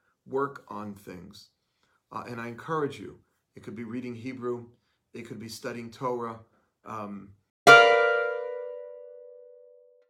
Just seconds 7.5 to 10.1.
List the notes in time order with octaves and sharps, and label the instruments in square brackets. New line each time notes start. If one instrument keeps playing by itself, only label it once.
[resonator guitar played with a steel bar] A#4 B4 D5 F5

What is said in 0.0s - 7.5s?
work on things. Uh, and I encourage you, it could be reading Hebrew, it could be studying Torah, um,